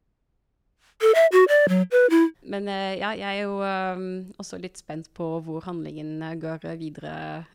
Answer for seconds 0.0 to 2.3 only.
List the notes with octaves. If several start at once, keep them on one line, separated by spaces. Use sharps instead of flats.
A4
E5
F#4
D5
F#3
B4
E4